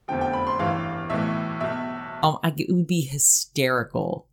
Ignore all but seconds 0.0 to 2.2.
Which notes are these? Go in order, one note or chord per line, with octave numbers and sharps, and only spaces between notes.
F1 E2 D3 F3 G5
G5
B5
C6
G1 G2 E3 F5
B1 A2 E3 E5
B1 B2 E5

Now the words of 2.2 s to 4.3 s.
Um, I, it would be hysterical.